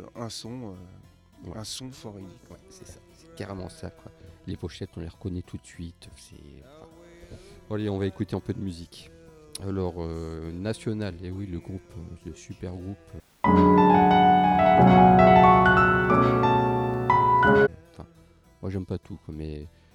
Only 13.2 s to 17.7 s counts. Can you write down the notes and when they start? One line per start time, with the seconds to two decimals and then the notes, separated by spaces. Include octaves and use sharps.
13.44 F#2 D3 G#3 C#4 B5
13.78 A5
13.90 G#5
13.94 F#5
14.11 F#5
14.44 G#5
14.51 F#5
14.59 E5
14.66 F#5
14.77 C#2 B2 F#3 C#4 G#5
14.87 F#5
14.97 G#5
15.10 F#5
15.19 E5
15.27 F#5
15.36 A5
15.44 C#6
15.55 C#6
15.66 F#6
15.77 E6
16.10 B2 A3 C#4 D6
16.43 A5
17.10 B5
17.43 C#3 G#3 C#4 F#6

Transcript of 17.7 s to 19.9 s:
Enfin, moi, j'aime pas tout, quoi, mais